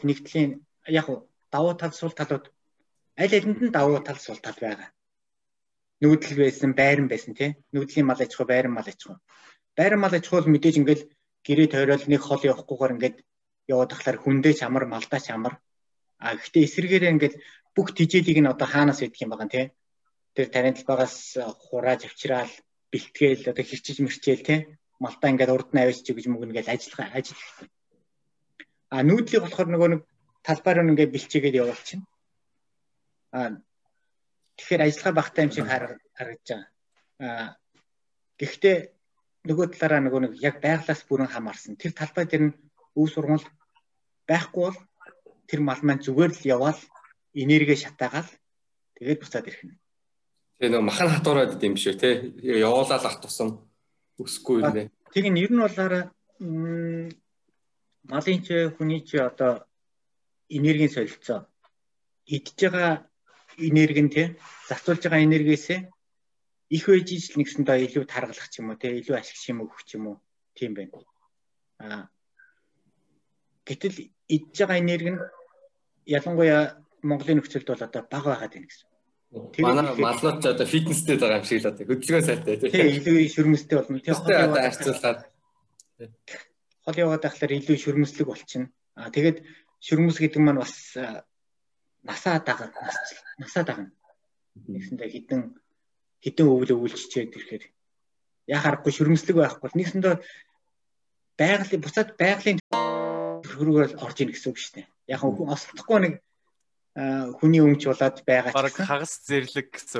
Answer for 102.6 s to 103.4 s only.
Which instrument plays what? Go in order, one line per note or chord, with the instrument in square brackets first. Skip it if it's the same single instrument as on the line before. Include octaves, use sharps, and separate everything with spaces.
[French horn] E3 [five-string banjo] A#3 [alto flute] D5 [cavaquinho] A#5 C6